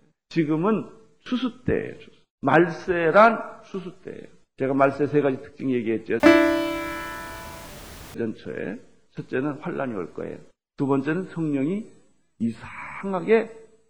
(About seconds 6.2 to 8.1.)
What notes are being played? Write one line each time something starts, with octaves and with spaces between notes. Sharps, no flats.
D4 E4